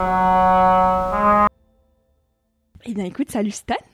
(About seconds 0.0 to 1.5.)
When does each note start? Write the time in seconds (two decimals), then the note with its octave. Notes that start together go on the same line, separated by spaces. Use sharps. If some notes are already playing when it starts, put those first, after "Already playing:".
Already playing: F#3
1.12 G#3